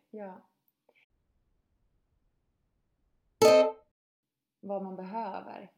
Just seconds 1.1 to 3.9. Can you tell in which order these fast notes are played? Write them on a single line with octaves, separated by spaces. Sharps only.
A4 D#5 C4